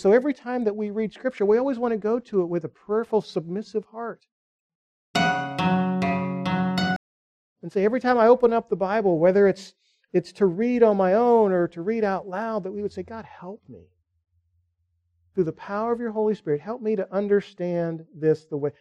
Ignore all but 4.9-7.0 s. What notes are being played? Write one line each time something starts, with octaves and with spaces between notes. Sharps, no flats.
C#3 F#5
F#3
C#3
F#3
F#5